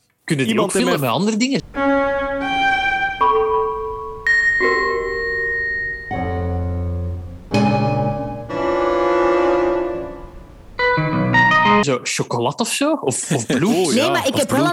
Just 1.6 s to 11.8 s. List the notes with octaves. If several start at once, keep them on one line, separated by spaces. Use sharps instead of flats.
C#4
G5
A4 B5 C#6
A#6
F#4 G4 A#4
F2 C#5 F#5
A#2 C#3 G#3 D4 G#4 G#5
E3 F3 C#4 D4
B4
D#3
B1
A#5
D#5
G#3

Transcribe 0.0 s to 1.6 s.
Kunnen die Iemand ook mijn- met andere dingen?